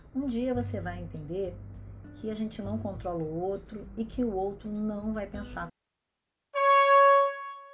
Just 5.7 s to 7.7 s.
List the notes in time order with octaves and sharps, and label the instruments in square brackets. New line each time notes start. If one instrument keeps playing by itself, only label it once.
[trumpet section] C#5